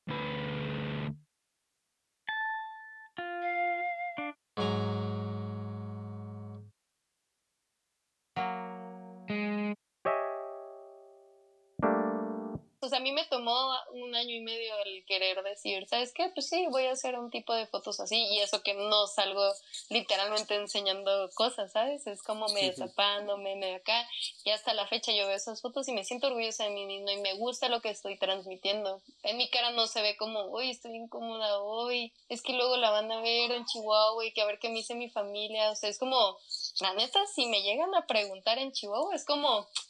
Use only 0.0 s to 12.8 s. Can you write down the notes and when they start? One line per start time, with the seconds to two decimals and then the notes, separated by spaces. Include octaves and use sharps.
0.08 D2 B4
2.29 A5
3.18 F4
3.42 F5
4.18 D4
4.57 G#2 F#3 G#5 A#5
8.36 F#3 A#3
9.30 G#3
10.05 G4 C#5 D#5 E5 G#5
11.83 G3 A3 A#3 D4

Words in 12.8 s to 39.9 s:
O sea, a mí me tomó un año y medio el querer decir, ¿sabes qué? Pues sí, voy a hacer un tipo de fotos así y eso que no salgo literalmente enseñando cosas, ¿sabes? Es como me desapándome, me acá y hasta la fecha yo veo esas fotos y me siento orgullosa de mí misma y me gusta lo que estoy transmitiendo. En mi cara no se ve como, uy, estoy incómoda hoy, es que luego la van a ver en Chihuahua y que a ver qué me dice mi familia, o sea, es como la neta, si me llegan a preguntar en Chihuahua, es como,